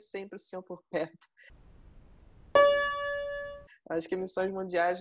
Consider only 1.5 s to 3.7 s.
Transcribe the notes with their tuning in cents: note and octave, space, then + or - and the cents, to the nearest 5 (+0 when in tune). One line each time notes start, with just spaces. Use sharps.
D5 -45